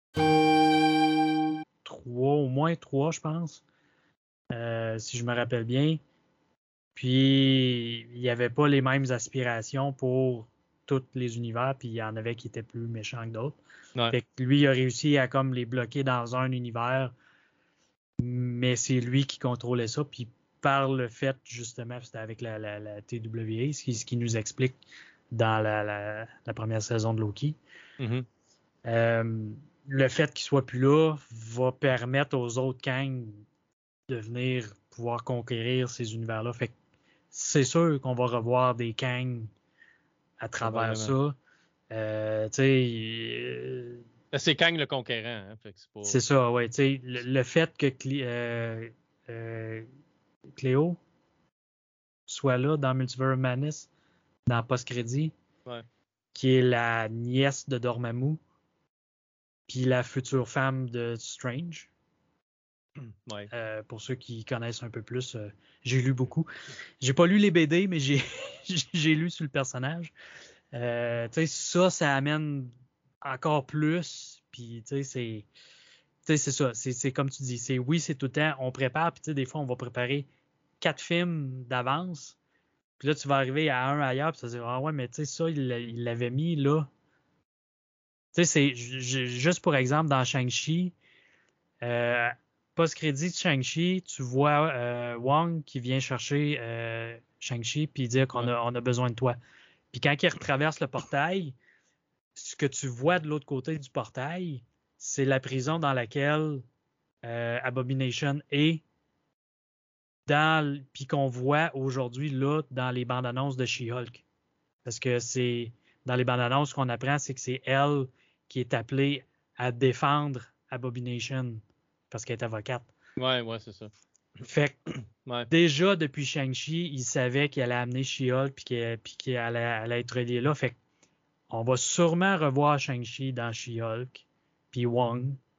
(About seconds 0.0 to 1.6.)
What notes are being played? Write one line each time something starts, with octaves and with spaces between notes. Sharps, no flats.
D#3 G5